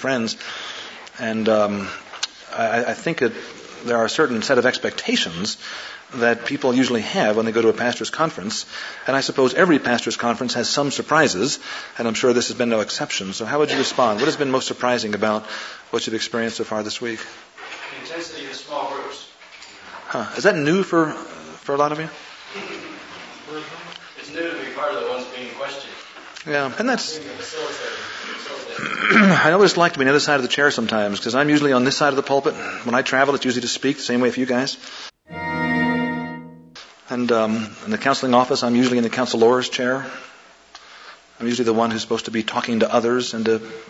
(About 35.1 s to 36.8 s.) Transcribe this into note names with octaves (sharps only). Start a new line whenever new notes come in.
F2 E3 B3 D#4 A#4 F5